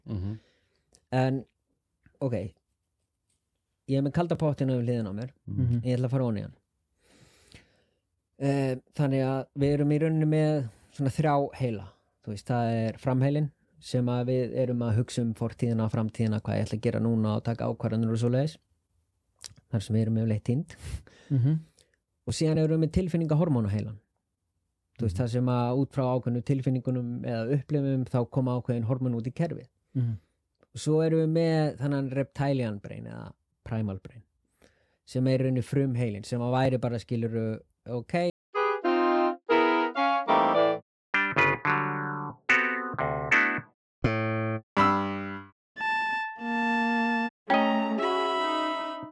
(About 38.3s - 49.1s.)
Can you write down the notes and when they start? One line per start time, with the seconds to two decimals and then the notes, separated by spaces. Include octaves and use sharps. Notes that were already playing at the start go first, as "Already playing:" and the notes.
38.55 G4 G#4 B4
38.84 C4 D#4 F4
39.49 B3 E4 G#4 A#4
39.96 C#4 F5
40.28 E3 G3 A3 A#3 C4 D#4
40.55 A2 E3 D5
41.14 G3 D4 G5
41.36 G1 C#3 F4 B4
41.65 D3 F#3 G3
42.49 B3 C4 F#4 G4 A4
42.99 D2 C3
43.31 A3 B3 D4 E4 F#4 A4
44.04 A2
44.77 G2 B5 E6
45.79 A5
46.40 A#3 A5
47.50 A3 C#4 F4 D#5 G5 A#5
47.98 F#4 G#4 E5 B5
48.39 D#4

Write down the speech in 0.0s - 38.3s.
Mm -hmm. en, ok. Ég er með kalda pottinu við hliðin á mér. Mhm. ég ætla að fara onni hann. uh, þannig að við erum í rauninni með svona þrjá heila. Veist, það er framheilin sem að við erum að hugsa um fortíðina, framtíðina, hvað ég ætla að gera núna og taka ákvarðanur og svo leiðis þar sem við erum með leitt tínd Mhm. og síðan erum við með tilfinningahormónaheilan þú veist, það sem að út frá ákveðnu tilfinningunum eða upplifum þá koma ákveðin hormón út í kerfið. Mhm. og svo erum við með þannig reptilian brain eða primal brain sem er raunni frum heilin sem að væri bara skilur ok,